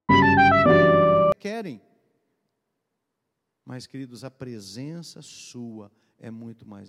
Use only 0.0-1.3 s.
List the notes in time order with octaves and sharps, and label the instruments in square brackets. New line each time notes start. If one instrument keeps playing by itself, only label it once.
[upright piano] G1 F#2 C#3 G3 [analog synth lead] B5
[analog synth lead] A5
G5
E5
[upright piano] F#2 E3 G3 D4 F#4 [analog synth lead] D5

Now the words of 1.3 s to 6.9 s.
querem. Mas, queridos, a presença sua é muito mais